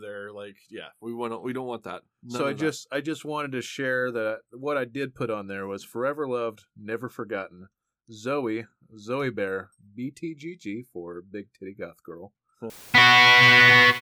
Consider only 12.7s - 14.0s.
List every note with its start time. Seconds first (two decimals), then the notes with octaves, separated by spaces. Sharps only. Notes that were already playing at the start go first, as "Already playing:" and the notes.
12.95 B3 F#4